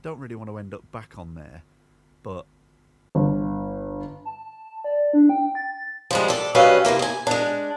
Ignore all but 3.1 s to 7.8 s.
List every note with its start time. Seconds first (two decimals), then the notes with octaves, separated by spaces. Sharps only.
3.15 G1
4.25 A5
4.84 D5
5.13 D4
5.29 G5
5.55 A6
6.11 F3 G3 G#3
6.28 A4 D5
6.55 F#3 G3 C#4 B4 D#5 F5
6.85 C3 D#3 A#3 E4
6.99 D#5 G#5
7.27 G#3 D4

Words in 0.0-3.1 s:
don't really want to end up back on there, but